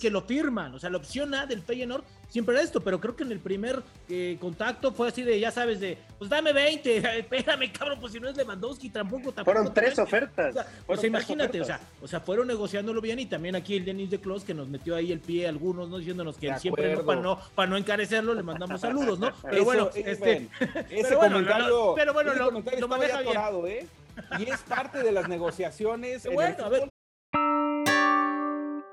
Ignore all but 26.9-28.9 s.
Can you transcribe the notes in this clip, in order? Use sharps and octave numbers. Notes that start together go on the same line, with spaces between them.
D4 A#5 E6
G4 C#5 D5